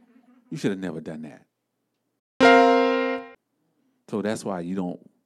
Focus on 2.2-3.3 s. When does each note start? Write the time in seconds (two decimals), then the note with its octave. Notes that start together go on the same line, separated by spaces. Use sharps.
2.40 C4 A#4 F5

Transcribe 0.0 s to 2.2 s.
You should have never done that.